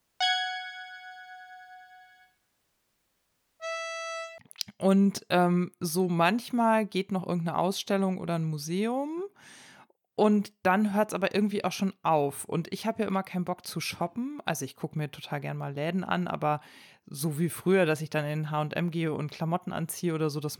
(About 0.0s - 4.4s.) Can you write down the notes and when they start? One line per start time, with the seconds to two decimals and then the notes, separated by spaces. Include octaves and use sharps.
0.20 F#5 G#6 C#7
3.62 E5